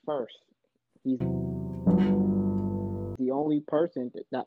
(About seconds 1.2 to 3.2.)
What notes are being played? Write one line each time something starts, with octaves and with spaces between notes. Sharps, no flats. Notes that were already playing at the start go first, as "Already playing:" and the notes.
Already playing: E2 C3 F#3
G1 G2 F#3